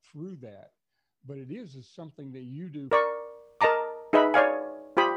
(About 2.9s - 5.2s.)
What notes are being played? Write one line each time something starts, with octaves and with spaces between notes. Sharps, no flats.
A#4 D5 C#6
A#4 D#5 A5 A#5 D6
D#4 G#4 B4 D#5 E5 B5
C#5 D5 F5 G#5
F4 G4 C5 B5 D#6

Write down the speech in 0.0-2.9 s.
through that. But it is, is something that you do